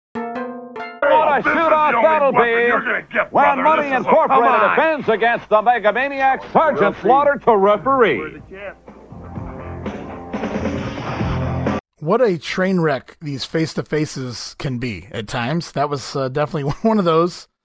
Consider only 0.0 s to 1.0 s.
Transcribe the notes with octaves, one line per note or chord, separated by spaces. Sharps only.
A#3 A4
B3 C5
A4 F5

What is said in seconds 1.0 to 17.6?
ring. What a This is shootout the only that'll weapon you're gonna be. get, When. Money This is a- Incorporated defends against the Mega Maniac, Sergeant Slaughter to referee. What a train wreck these face to faces can be at times. That was uh, definitely one of those